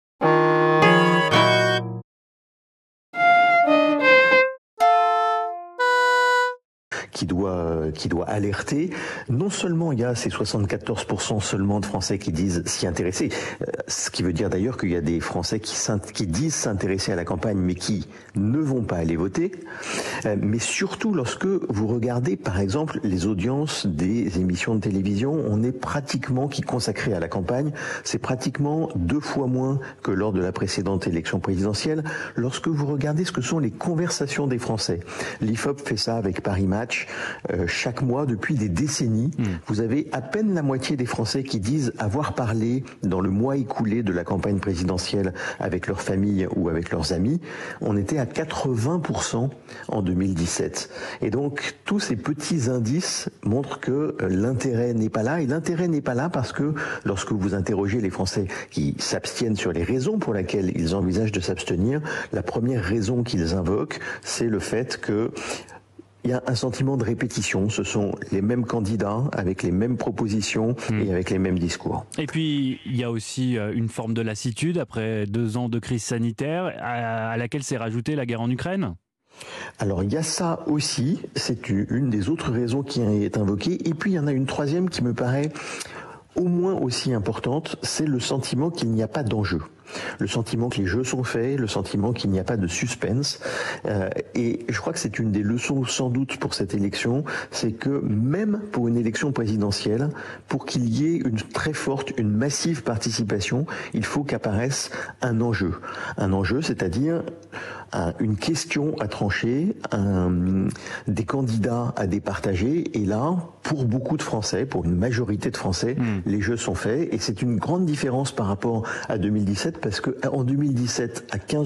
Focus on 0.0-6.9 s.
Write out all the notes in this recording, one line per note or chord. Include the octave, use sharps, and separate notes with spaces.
D#3 D4 F4
F3 G#4 C#5 B5
A#2 F#3 E4 F#4 D#5 C#6 G6
F5
D4 D#5
C5
F4 A4
B4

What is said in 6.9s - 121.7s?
qui doit qui doit alerter. Non seulement il y a ces 74% seulement de Français qui disent s'y intéresser, euh, ce qui veut dire d'ailleurs qu'il y a des Français qui, qui disent s'intéresser à la campagne mais qui ne vont pas aller voter. Euh, mais surtout lorsque vous regardez par exemple les audiences des émissions de télévision, on est pratiquement qui consacré à la campagne, c'est pratiquement deux fois moins que lors de la précédente élection présidentielle. Lorsque vous regardez ce que sont les conversations des Français. L'IFOP fait ça avec Paris Match euh, chaque mois depuis des décennies. Hmm. Vous avez à peine la moitié des Français qui disent avoir parlé dans le mois écoulé de la campagne présidentielle avec leur famille ou avec leurs amis. On était à 80% en 2017. Et donc tous ces petits indices montrent que euh, l'intérêt n'est pas là. Et l'intérêt n'est pas là parce que lorsque vous interrogez les Français qui s'abstiennent sur les raisons pour lesquelles ils envisagent de s'abstenir, la première raison qu'ils invoquent, c'est le fait que il y a un sentiment de répétition. Ce sont les mêmes candidats avec les mêmes propositions hmm. et avec les mêmes discours. Et puis, il y a aussi euh, une forme de lassitude après deux ans de crise sanitaire à laquelle s'est rajoutée la guerre en Ukraine. Alors il y a ça aussi, c'est une des autres raisons qui est invoquée. Et puis il y en a une troisième qui me paraît au moins aussi importante, c'est le sentiment qu'il n'y a pas d'enjeu le sentiment que les jeux sont faits, le sentiment qu'il n'y a pas de suspense. Euh, et je crois que c'est une des leçons sans doute pour cette élection, c'est que même pour une élection présidentielle, pour qu'il y ait une très forte, une massive participation, il faut qu'apparaisse un enjeu. Un enjeu, c'est-à-dire une question à trancher, des candidats à départager. Et là, pour beaucoup de Français, pour une majorité de Français, hmm. les jeux sont faits. Et c'est une grande différence par rapport à 2017 parce que en 2017, à 15